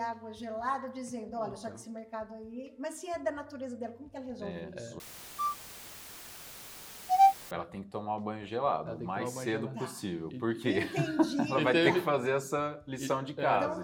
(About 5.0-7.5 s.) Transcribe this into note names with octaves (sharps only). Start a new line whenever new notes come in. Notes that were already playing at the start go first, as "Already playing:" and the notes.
D6
F#5
G5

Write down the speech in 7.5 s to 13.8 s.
ela tem que tomar o banho Ela gelado o mais cedo gelado. possível. E- Por quê? Entendi. Ela vai E ter que fazer essa lição de E- casa, Então vai.